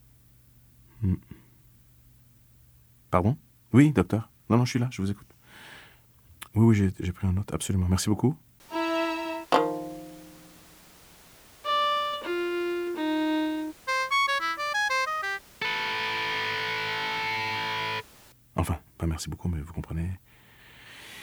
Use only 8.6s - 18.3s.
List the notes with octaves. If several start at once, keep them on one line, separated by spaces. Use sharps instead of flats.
E4 E5 A#5
D#3 F3 F#3
D5
F4
D#4
C5
C#6
C#5
E4
D5
G#5
C5
D#5
G4
A4 B4